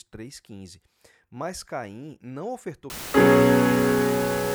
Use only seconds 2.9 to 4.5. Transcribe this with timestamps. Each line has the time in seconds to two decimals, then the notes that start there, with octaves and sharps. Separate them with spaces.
3.14 B2 F#3 C#4 G#4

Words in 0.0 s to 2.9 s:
3,15. Mas Caim não ofertou